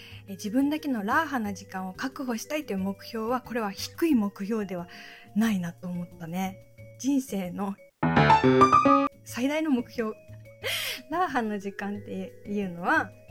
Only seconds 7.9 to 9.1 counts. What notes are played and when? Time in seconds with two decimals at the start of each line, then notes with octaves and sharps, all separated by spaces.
8.03 E2
8.16 D2
8.30 A5
8.44 C3
8.61 D6
8.73 D#6
8.85 C#4